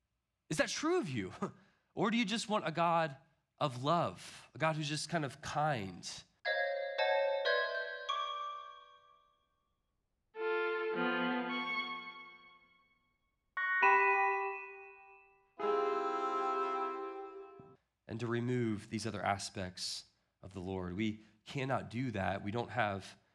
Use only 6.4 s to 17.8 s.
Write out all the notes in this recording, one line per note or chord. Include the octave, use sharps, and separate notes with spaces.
C5 C#5 D#5 F5 G#6
C5 C#5 D#5 F#5 A5
B4 D5 E5 C6 G6 G#6
G6
C#6 D6 D7
F4 A4
F3 B3
C#6
C#6 F#6 A#6
G4 B5 B6 D#7 E7
G#3 C4 E4 F4 G4 G#4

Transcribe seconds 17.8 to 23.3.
and to remove these other aspects of the Lord? We cannot do that. We don't have